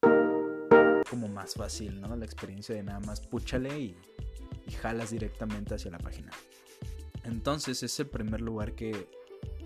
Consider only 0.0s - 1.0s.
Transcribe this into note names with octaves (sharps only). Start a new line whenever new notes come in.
A#3 D#4 G4 A#4
A#3 D#4 G4 A#4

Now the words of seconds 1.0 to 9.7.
como más fácil, ¿no? La experiencia de nada más púchale y, y jalas directamente hacia la página. Entonces es el primer lugar que,